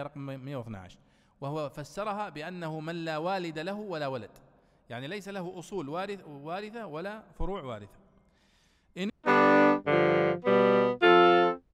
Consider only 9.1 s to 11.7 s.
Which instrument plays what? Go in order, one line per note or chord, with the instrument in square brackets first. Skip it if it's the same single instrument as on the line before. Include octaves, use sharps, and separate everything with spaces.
[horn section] D3 G3 B3 D4
G2 D3 F3
B2 G3 B3
F3 C4 F4 A4